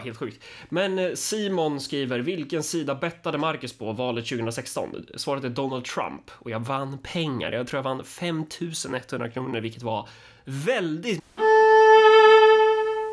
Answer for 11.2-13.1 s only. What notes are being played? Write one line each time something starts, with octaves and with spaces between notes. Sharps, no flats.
A4